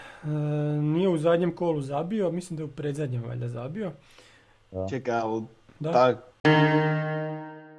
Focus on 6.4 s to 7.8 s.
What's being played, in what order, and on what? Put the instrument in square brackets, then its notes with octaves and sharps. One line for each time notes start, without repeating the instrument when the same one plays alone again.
[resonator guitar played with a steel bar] D#3